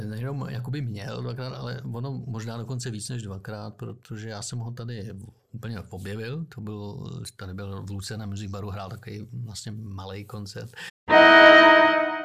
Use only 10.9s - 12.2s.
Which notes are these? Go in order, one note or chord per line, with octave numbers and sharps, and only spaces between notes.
D#4 E4 D#5 F#5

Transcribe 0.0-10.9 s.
nejenom jakoby měl dvakrát, ale ono možná dokonce víc než dvakrát, protože já jsem ho tady úplně objevil. To byl, tady byl v Luce na Music Baru, hrál takový vlastně malý koncert